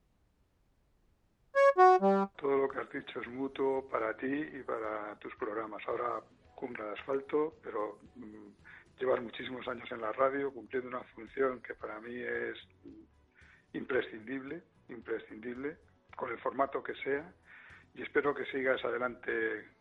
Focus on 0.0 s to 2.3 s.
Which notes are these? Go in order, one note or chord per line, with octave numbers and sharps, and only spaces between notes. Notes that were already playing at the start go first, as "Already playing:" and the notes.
C#5
F#4
G3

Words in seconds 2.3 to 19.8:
todo lo que has dicho es mutuo para ti y para tus programas. Ahora cumbra de asfalto, pero mm, llevar muchísimos años en la radio cumpliendo una función que para mí es imprescindible, imprescindible, con el formato que sea, y espero que sigas adelante